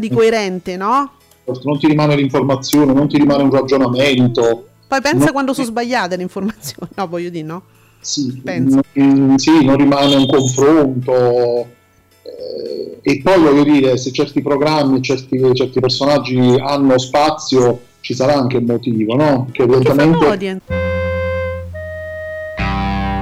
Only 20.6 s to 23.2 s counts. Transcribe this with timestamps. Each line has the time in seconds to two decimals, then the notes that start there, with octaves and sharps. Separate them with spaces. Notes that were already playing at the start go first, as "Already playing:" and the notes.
20.70 F2 F#3 C5
21.74 D#5
22.59 B1 G2 E3